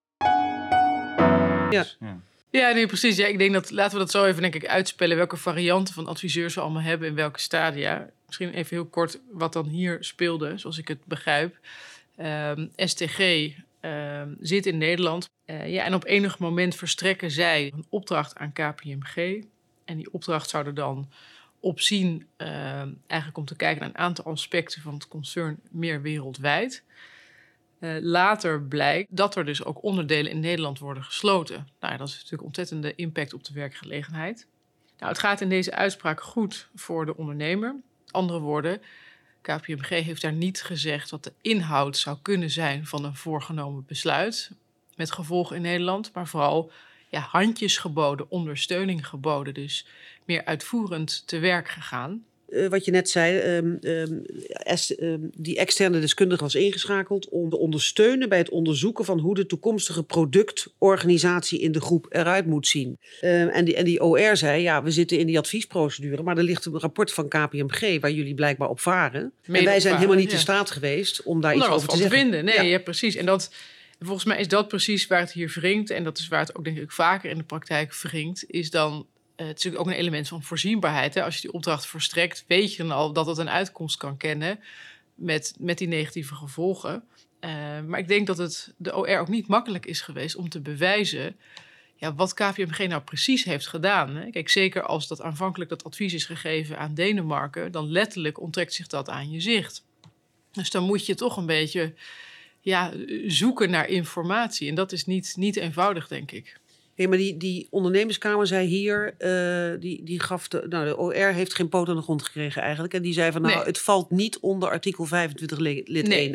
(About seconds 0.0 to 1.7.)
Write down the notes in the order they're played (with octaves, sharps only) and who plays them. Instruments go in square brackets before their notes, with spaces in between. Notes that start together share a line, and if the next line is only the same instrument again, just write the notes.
[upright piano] G#5
F#5
F#5
F#2 E3 B3 E4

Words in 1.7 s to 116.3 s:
Ja. ja. Ja, nee, precies. Ja, ik denk dat laten we dat zo even denk ik uitspellen welke varianten van adviseurs we allemaal hebben in welke stadia. Misschien even heel kort wat dan hier speelde, zoals ik het begrijp. Um, STG um, zit in Nederland. Uh, ja, en op enig moment verstrekken zij een opdracht aan KPMG. En die opdracht zou er dan opzien, uh, eigenlijk om te kijken naar een aantal aspecten van het concern meer wereldwijd. Uh, later blijkt dat er dus ook onderdelen in Nederland worden gesloten. Nou, dat is natuurlijk ontzettende impact op de werkgelegenheid. Nou, het gaat in deze uitspraak goed voor de ondernemer. Andere woorden, KPMG heeft daar niet gezegd wat de inhoud zou kunnen zijn van een voorgenomen besluit met gevolgen in Nederland, maar vooral ja, handjes geboden, ondersteuning geboden, dus meer uitvoerend te werk gegaan. Uh, wat je net zei, um, um, es, um, die externe deskundige was ingeschakeld om te ondersteunen bij het onderzoeken van hoe de toekomstige productorganisatie in de groep eruit moet zien. en, die, en die OR zei, ja, we zitten in die adviesprocedure, maar er ligt een rapport van KPMG waar jullie blijkbaar op varen. Mede en wij zijn helemaal niet ja. in staat geweest om daar om iets over te, te zeggen. vinden. Nee, ja. ja, precies. En dat, volgens mij is dat precies waar het hier wringt. En dat is waar het ook denk ik vaker in de praktijk wringt, is dan uh, het is natuurlijk ook een element van voorzienbaarheid. Hè? Als je die opdracht verstrekt, weet je dan al dat het een uitkomst kan kennen met, met die negatieve gevolgen. Uh, maar ik denk dat het de OR ook niet makkelijk is geweest om te bewijzen ja, wat KPMG nou precies heeft gedaan. Hè? Kijk, zeker als dat aanvankelijk dat advies is gegeven aan Denemarken, dan letterlijk onttrekt zich dat aan je zicht. Dus dan moet je toch een beetje ja, zoeken naar informatie. En dat is niet, niet eenvoudig, denk ik. Hey, maar die, die ondernemerskamer zei hier, uh, die, die gaf de, nou, de OR heeft geen poot aan de grond gekregen eigenlijk. En die zei van, nou, Nee. het valt niet onder artikel 25 li- lid Nee.